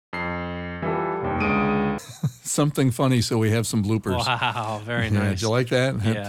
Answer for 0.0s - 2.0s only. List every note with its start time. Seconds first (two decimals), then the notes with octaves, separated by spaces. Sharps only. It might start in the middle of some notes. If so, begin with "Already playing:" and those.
0.13 F2 C7
0.82 E3 G3 F4 A4
1.21 F1 D#2
1.40 C#2 D3 G#3 D#6 D7 D#7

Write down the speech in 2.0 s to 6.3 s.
Something funny, so we have some bloopers. Wow, very Yeah, nice. did you like that? It Yeah.